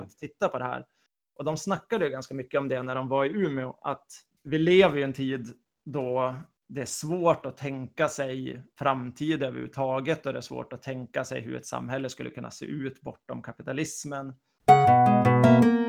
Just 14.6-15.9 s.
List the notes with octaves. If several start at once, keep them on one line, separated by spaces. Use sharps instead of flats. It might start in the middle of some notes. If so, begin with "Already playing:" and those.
C#3 F#5
B2
G#3
B2
A#3 E5
A#3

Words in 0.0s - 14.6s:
att titta på det här. Och de snackade ganska mycket om det när de var i Umeå, att vi lever i en tid då det är svårt att tänka sig framtid överhuvudtaget och det är svårt att tänka sig hur ett samhälle skulle kunna se ut bortom kapitalismen.